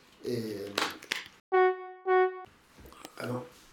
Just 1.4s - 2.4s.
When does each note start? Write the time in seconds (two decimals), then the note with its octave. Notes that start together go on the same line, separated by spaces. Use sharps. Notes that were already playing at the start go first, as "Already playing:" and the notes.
1.53 F#4
2.07 F#4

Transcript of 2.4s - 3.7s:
ано